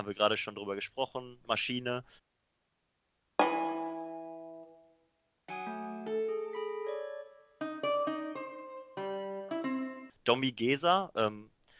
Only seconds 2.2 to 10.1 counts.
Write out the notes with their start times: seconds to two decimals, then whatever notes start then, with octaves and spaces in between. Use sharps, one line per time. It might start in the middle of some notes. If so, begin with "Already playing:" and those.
3.39 E3 G#5
5.48 F#3 F#5 G#5 D#6
5.67 A3
6.06 A4
6.29 G#4
6.53 G#4 B5 B6
6.85 A4 C#5 D5
7.61 D#4
7.83 D5
8.07 D#4
8.35 C5
8.97 G3
9.51 E4
9.64 C4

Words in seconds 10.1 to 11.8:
Domi Gesa ähm,